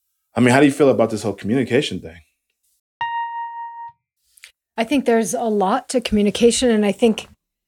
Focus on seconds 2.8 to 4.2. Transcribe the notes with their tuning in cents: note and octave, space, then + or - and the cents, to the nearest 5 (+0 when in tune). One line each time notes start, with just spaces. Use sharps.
A#5 +0